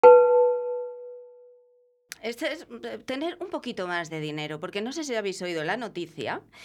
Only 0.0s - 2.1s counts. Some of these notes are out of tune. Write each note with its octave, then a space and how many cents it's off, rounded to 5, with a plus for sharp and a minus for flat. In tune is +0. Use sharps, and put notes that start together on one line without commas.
B4 -10 A5 +0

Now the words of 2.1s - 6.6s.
es- es, eh, tener un poquito más de dinero, porque no sé si habéis oído la noticia